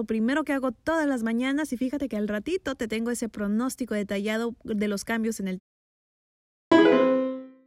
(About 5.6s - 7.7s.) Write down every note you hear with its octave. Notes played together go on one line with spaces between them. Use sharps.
E4
G#4
B4
C4